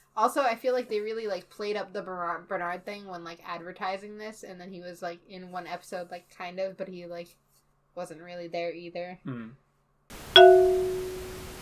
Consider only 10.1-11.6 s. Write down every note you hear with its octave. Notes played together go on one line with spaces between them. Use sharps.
F#4 E5 F5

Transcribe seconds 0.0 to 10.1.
Also, I feel like they really like played up the Bernard, Bernard thing when like advertising this, and then he was like in one episode, like kind of, but he like wasn't really there either. Mm.